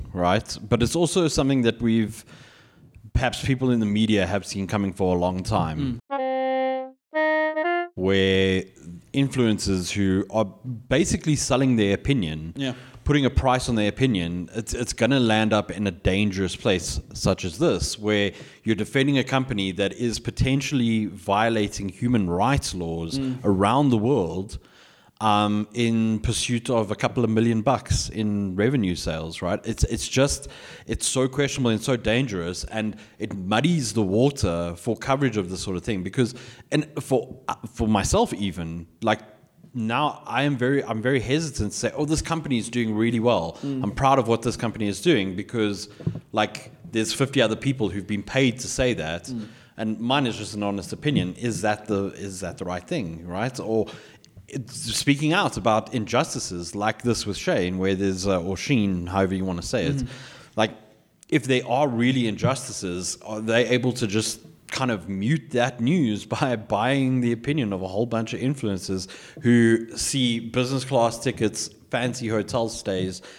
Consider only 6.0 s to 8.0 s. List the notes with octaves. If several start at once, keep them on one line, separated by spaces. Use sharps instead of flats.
C#4
C4
D#4
D#4
F4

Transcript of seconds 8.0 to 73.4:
where influencers who are basically selling their opinion, Yeah. putting a price on their opinion, it's it's going to land up in a dangerous place such as this, where you're defending a company that is potentially violating human rights laws Mm. around the world um, in pursuit of a couple of million bucks in revenue sales, right? It's it's just it's so questionable and so dangerous, and it muddies the water for coverage of this sort of thing. Because and for for myself even like now I am very I'm very hesitant to say, oh, this company is doing really well. I'm proud of what this company is doing because like there's 50 other people who've been paid to say that. And mine is just an honest opinion. Is that the is that the right thing, right? Or speaking out about injustices like this with Shane, where there's uh, or Sheen, however you want to say it, like if they are really injustices, are they able to just kind of mute that news by buying the opinion of a whole bunch of influencers who see business class tickets, fancy hotel stays,